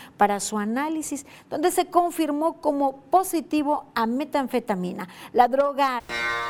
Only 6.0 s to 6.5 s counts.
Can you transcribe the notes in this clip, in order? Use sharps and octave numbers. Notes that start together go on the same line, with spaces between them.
A#2